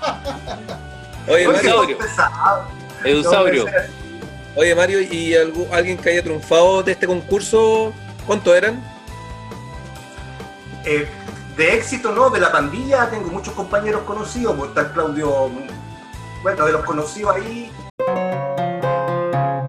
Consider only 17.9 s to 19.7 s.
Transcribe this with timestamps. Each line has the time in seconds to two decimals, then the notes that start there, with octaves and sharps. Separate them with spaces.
17.99 C5
18.07 F#3
18.16 C#5
18.32 C#3
18.58 F3
18.82 C#3 C5
19.08 F3
19.33 C#3